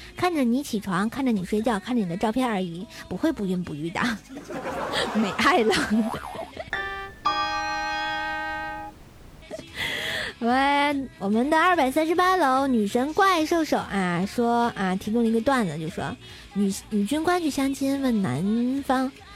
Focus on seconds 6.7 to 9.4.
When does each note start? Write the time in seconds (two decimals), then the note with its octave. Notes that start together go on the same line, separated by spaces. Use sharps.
6.73 G4 A6
7.26 D#4 G#5 D6